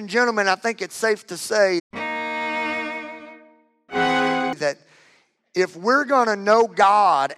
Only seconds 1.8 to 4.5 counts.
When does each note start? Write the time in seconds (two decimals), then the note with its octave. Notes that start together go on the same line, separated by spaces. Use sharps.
1.93 A#3 D#4
3.93 E3 C4 G#4 F#5